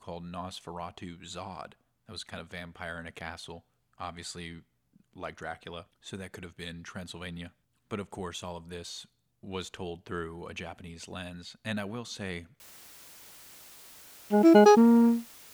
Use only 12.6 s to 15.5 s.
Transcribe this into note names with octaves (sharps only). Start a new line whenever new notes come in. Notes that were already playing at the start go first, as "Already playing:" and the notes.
G#3
E4
G#3
G#4
A#3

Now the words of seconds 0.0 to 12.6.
called Nosferatu Zod. That was kind of vampire in a castle, obviously like Dracula. So that could have been Transylvania. But of course all of this was told through a Japanese lens. And I will say